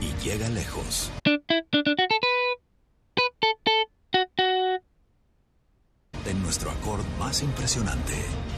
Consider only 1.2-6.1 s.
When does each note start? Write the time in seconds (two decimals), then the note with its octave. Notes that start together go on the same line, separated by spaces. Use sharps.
1.27 D4
1.50 E4
1.74 D4
1.87 D4
1.99 F#4
2.11 A4
2.23 B4
3.18 B4
3.43 A4
3.67 A4
4.14 F#4
4.39 F#4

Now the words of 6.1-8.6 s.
de nuestro Accord más impresionante